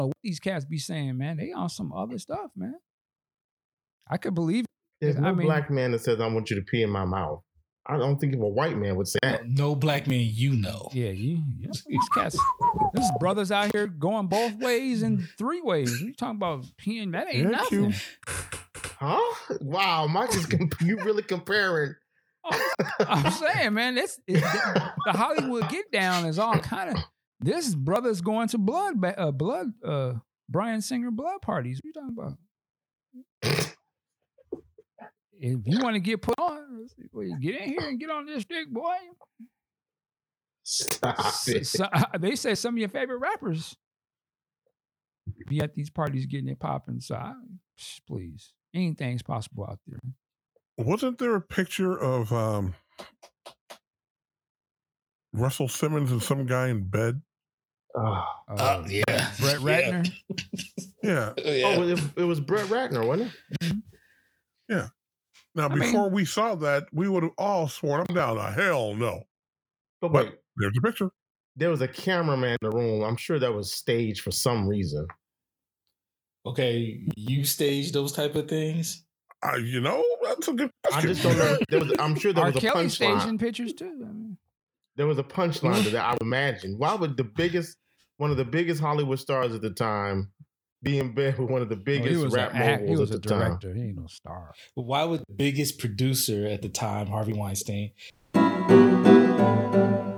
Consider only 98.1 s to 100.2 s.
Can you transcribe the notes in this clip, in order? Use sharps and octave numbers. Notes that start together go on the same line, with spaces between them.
F#3 C#4 E4
F#3 B3 E4 G4
F#3 B3 E4 G4
A2 G3 B3
A2 G3 B3